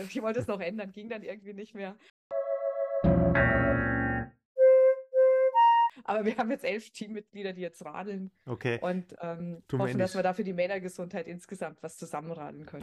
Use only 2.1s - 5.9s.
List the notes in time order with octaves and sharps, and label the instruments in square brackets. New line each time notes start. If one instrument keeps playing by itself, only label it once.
[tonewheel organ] C#5 E5
[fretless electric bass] B1 E2 G3 [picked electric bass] C#3 F3
[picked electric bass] C#2 A#2 [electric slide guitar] C4 C#4
[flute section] C5
C5
A#5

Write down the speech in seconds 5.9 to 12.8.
Aber wir haben jetzt elf Teammitglieder, die jetzt radeln Okay, und ähm, in hoffen, dass wir da für die Männergesundheit insgesamt was zusammenradeln können.